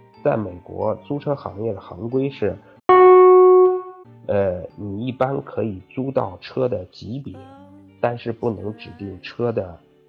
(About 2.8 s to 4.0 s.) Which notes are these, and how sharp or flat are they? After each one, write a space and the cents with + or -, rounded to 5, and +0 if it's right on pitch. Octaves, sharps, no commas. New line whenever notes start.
F#4 -10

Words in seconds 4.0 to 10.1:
呃，你一般可以租到车的级别，但是不能指定车的